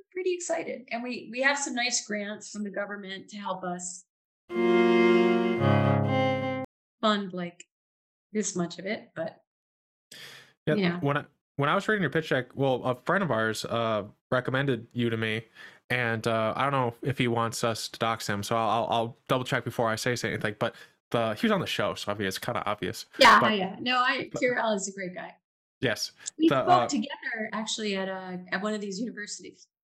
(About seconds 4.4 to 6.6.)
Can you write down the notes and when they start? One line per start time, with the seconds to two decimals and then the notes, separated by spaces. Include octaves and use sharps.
4.54 F#3 A#3 F4
5.60 G#2 C#3
6.06 C4